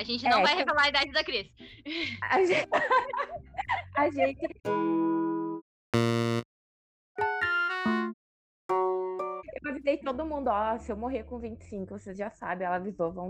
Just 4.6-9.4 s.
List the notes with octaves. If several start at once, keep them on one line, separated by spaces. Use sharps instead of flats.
E3 G#3
A#2
G#4 F#5 A5
F4 F6 A6 A#6
F#4
A3 F4
F#3
D5